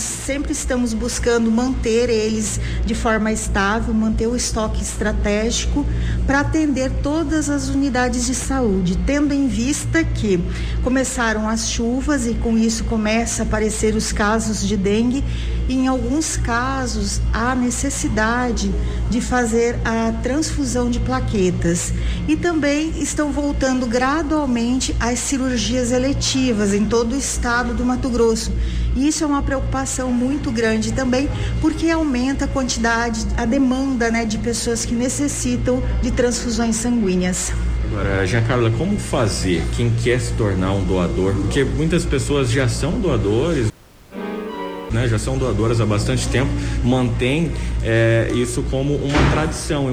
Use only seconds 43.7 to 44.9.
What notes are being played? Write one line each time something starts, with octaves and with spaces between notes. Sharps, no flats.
G3 A3 B3 D#4 G4 G#4
F#3 D4 G4 A#4 B5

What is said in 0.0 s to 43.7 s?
sempre estamos buscando manter eles de forma estável, manter o estoque estratégico para atender todas as unidades de saúde, tendo em vista que começaram as chuvas e com isso começa a aparecer os casos de dengue e em alguns casos há necessidade de fazer a transfusão de plaquetas e também estão voltando gradualmente as cirurgias eletivas em todo o estado do Mato Grosso. E isso é uma preocupação muito grande também, porque aumenta a quantidade, a demanda né, de pessoas que necessitam de transfusões sanguíneas. Agora, Giancarla, como fazer quem quer se tornar um doador? Porque muitas pessoas já são doadores,